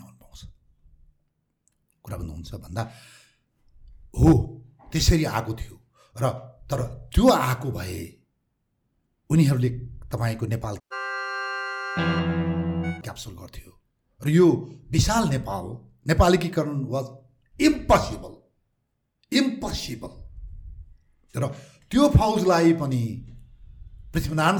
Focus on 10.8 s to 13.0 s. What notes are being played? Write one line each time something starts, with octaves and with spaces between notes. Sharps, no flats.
G4 C5 F6
F2 E3
F#5